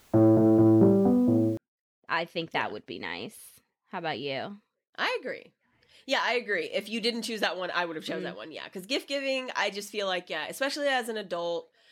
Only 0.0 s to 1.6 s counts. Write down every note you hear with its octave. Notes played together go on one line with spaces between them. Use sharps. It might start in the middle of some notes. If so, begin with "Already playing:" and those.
A2
A2
A2
G3
B3
A2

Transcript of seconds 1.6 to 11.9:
I think that Yeah. would be nice. How about you? I agree. Yeah, I agree. If you didn't choose that one, I would have chose Mhm. that one. Yeah, because gift giving, I just feel like yeah, especially as an adult,